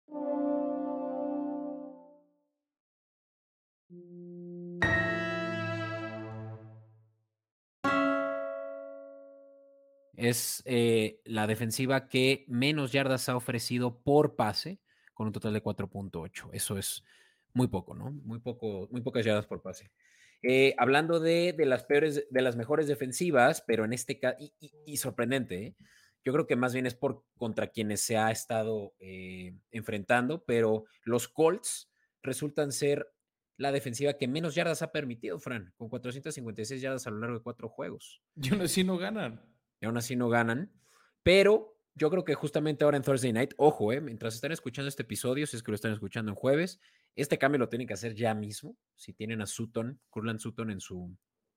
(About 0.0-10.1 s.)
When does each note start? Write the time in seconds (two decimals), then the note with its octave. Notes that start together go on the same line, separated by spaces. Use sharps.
0.11 F3 C4 D4
3.92 F3
4.82 A2 E4 A#6
7.84 C#4 E5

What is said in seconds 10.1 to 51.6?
Es eh, la defensiva que menos yardas ha ofrecido por pase, con un total de 4.8. Eso es muy poco, ¿no? Muy poco, muy pocas yardas por pase. Eh, hablando de, las peores, de las mejores defensivas, pero en este caso, y, sorprendente, ¿eh? Yo creo que más bien es por contra quienes se ha estado eh, enfrentando, pero los Colts resultan ser la defensiva que menos yardas ha permitido, Fran, con 456 yardas a lo largo de cuatro juegos. Y aún así no ganan. Y aún así no ganan. Pero yo creo que justamente ahora en Thursday Night, ojo, eh, mientras están escuchando este episodio, si es que lo están escuchando en jueves, este cambio lo tienen que hacer ya mismo. Si tienen a Sutton, Curland Sutton en su,